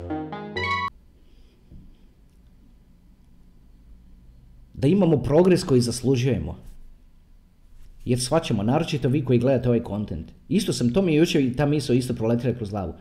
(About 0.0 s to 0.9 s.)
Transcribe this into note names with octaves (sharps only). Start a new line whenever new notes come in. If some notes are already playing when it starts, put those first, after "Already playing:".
Already playing: F2
D#3
G#3
F#2 B5
C#6
B5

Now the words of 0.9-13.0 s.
Da imamo progres koji zaslužujemo. Jer shvaćamo, naročito vi koji gledate ovaj kontent. Isto sam, to mi je jučer i ta misao isto proletila kroz glavu.